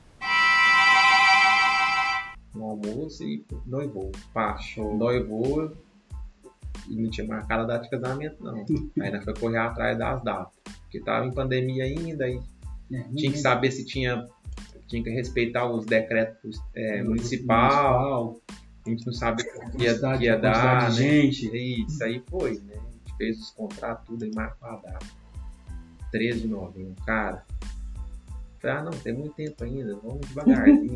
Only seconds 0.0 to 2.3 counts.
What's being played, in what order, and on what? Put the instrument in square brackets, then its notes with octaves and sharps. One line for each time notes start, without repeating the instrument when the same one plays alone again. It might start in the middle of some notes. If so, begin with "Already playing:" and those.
[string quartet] G5 B5 C6 D6 E6